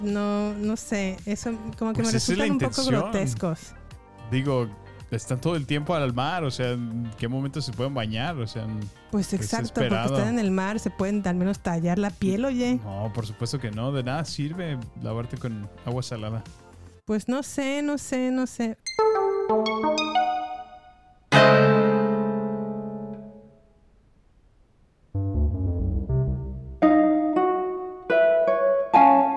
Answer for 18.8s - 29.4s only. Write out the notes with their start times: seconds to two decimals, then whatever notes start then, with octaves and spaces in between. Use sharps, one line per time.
18.86 C7
18.99 A4
19.15 G4
19.49 A3
19.66 C#6
19.83 D#4
19.98 D#6
20.15 F#5
21.32 C#3 G#3 A3 C5 D#5
25.14 G2
25.34 D2
25.54 F#2
25.66 F2
25.79 B1
25.94 C2
26.09 C3
26.27 C2
26.82 D#4 F5
27.36 F#4
28.10 B4 E5
28.47 C#5
28.94 C#4 F5 G#5 A5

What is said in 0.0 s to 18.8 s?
no, no sé. Eso como que Pues me resultan un poco grotescos. Digo, están todo el tiempo al mar, o sea, ¿en qué momento se pueden bañar? O sea, Pues exacto, porque están en el mar, se pueden al menos tallar la piel, oye. No, por supuesto que no, de nada sirve lavarte con agua salada. Pues no sé, no sé, no sé.